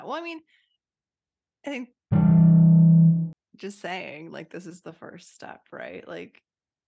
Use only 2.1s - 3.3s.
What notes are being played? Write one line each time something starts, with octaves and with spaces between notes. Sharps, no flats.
E3 G3 A#3 D4